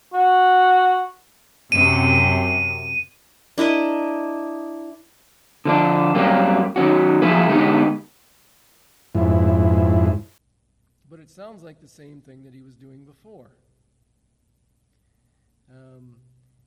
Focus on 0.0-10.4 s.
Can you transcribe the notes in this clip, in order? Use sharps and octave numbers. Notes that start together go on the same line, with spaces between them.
F#4
F#2 C3 D#7
D4 E4 A#4 D#5
D3 F3 D4
F#2 F#3 G3 A#3 C4
D#3 F#3 C#4 F#4
F3 F#3 A#3 E4 G#4 B4
D3 G#3 B3 D#4 G4
F2 G#2 E4